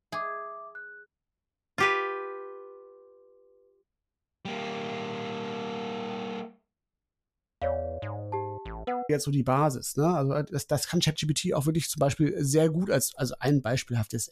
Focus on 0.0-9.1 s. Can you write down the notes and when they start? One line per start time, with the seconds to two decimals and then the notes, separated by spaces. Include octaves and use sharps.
0.12 G#4 E5 D6
0.75 F#6
1.78 F4 G4 B4
4.45 G3 A#3
7.62 E2 C#5 D5 F5
8.02 G#2
8.32 G4 A5
8.65 A1
8.87 B3 B4 F#5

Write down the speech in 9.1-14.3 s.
jetzt so die Basis. Ne? Also das, das kann ChatGPT auch wirklich zum Beispiel sehr gut als also ein beispielhaftes